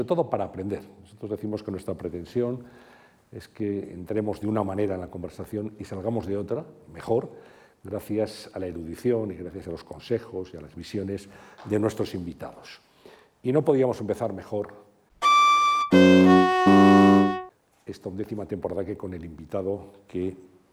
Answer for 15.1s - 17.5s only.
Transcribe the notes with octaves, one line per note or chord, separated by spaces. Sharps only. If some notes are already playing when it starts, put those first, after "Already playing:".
D6
F#2 C5
F#4
G2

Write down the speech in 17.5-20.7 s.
esta undécima temporada que con el invitado que